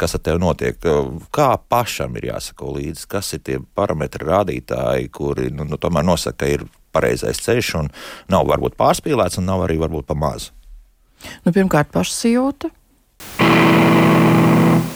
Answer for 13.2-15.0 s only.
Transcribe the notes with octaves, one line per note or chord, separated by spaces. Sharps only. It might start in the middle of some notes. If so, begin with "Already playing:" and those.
B2 E3 G3 A3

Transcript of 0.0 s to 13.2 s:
kas ar tevi notiek. Kā pašam ir jāsako līdzi, kas ir tie parametri rādītāji, kuri nu, nu, tomēr nosaka, ka ir pareizais ceļš un nav varbūt pārspīlēts un nav arī varbūt pa mazu. Nu, pirmkārt, pašsajūta.